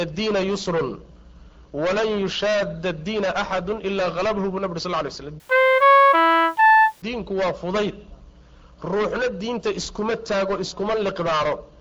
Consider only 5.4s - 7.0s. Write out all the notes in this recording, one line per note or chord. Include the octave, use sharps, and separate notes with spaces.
C5
C#5
E4
A5